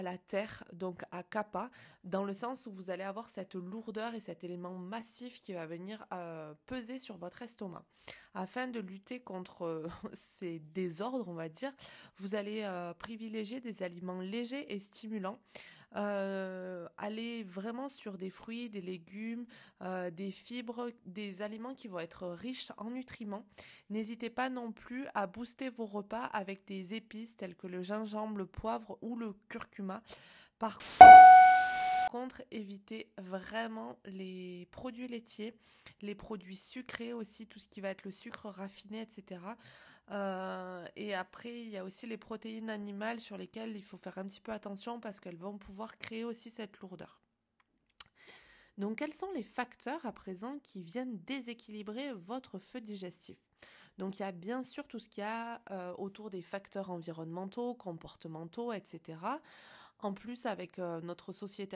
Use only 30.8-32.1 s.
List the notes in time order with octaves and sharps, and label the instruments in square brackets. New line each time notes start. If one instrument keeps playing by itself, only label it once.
[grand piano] F#5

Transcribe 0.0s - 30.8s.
la terre, donc à kappa, dans le sens où vous allez avoir cette lourdeur et cet élément massif qui va venir euh, peser sur votre estomac. Afin de lutter contre ces désordres, on va dire, vous allez privilégier des aliments légers et stimulants euh, aller vraiment sur des fruits, des légumes, euh, des fibres, des aliments qui vont être riches en nutriments. N'hésitez pas non plus à booster vos repas avec des épices telles que le gingembre, le poivre ou le curcuma Par